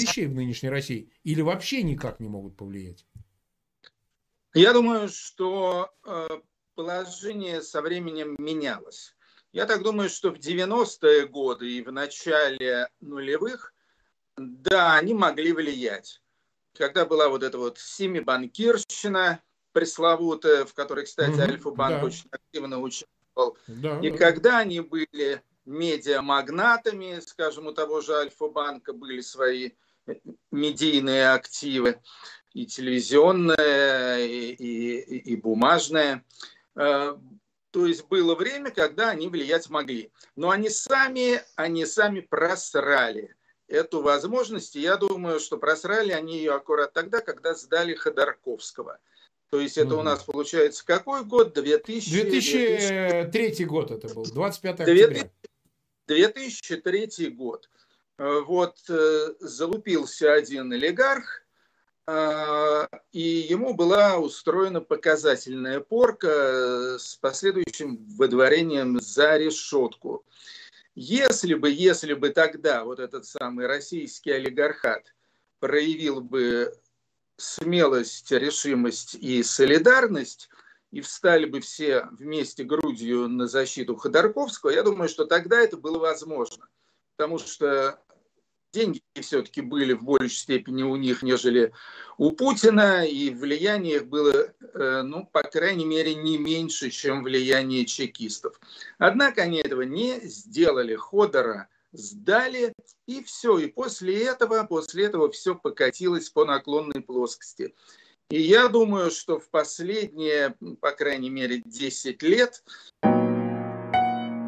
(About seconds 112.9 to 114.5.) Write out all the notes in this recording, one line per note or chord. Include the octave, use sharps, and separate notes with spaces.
A#2 F#3 B3 D#4 G5
F#5